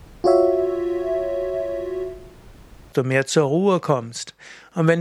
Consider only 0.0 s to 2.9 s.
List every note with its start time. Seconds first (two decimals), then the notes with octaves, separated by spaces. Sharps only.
0.24 F4 F#4 C#5 E5